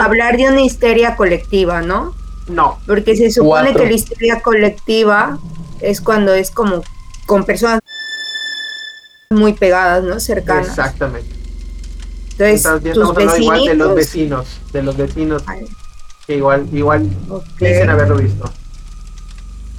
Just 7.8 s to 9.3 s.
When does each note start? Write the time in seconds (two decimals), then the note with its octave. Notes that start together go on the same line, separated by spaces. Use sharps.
7.92 A6